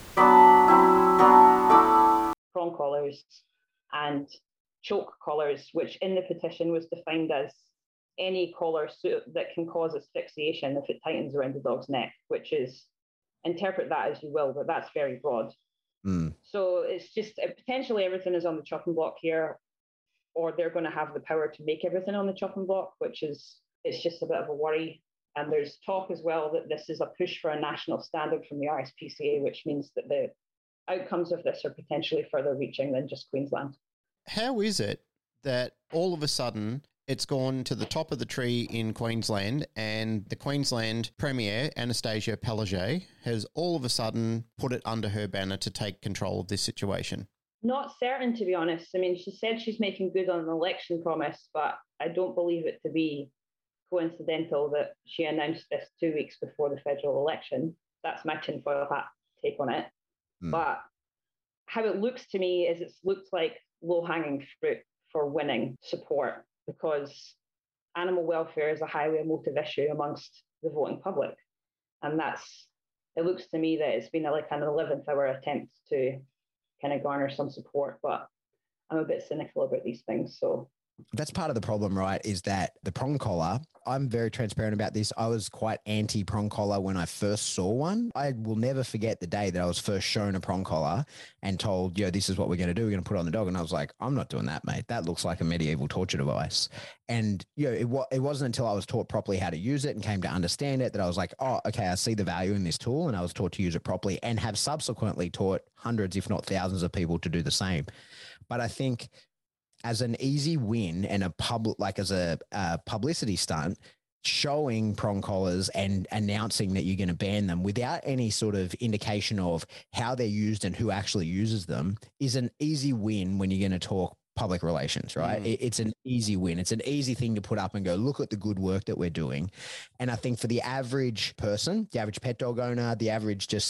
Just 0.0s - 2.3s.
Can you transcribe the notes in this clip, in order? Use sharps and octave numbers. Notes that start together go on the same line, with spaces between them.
F#3 B3 D4 B5 D6
F#3 C4 E4
F#3 B3 D4
A3 E4 B5 D6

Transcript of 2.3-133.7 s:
prong collars, and choke collars, which in the petition was defined as any collar suit that can cause asphyxiation if it tightens around the dog's neck, which is interpret that as you will, but that's very broad. Mm. So it's just potentially everything is on the chopping block here, or they're going to have the power to make everything on the chopping block, which is it's just a bit of a worry. And there's talk as well that this is a push for a national standard from the RSPCA, which means that the outcomes of this are potentially further reaching than just Queensland. How is it that all of a sudden it's gone to the top of the tree in Queensland and the Queensland Premier, Anastasia Palaszczuk, has all of a sudden put it under her banner to take control of this situation? Not certain, to be honest. I mean, she said she's making good on an election promise, but I don't believe it to be coincidental that she announced this two weeks before the federal election. That's my tinfoil hat take on it. Hmm. But how it looks to me is it's looked like low hanging fruit for winning support because animal welfare is a highly emotive issue amongst the voting public. And that's, it looks to me that it's been like an 11th hour attempt to kind of garner some support, but I'm a bit cynical about these things. So that's part of the problem, right? Is that the prong collar? I'm very transparent about this. I was quite anti prong collar when I first saw one. I will never forget the day that I was first shown a prong collar and told, yo, this is what we're going to do. We're going to put it on the dog. And I was like, I'm not doing that, mate. That looks like a medieval torture device. And, you know, it, wa- it wasn't until I was taught properly how to use it and came to understand it that I was like, oh, okay, I see the value in this tool. And I was taught to use it properly and have subsequently taught hundreds, if not thousands of people to do the same. But I think as an easy win and a public like as a, a publicity stunt showing prong collars and announcing that you're going to ban them without any sort of indication of how they're used and who actually uses them is an easy win when you're going to talk public relations right? Mm. It- it's an easy win. It's an easy thing to put up and go look at the good work that we're doing. And i think for the average person the average pet dog owner the average just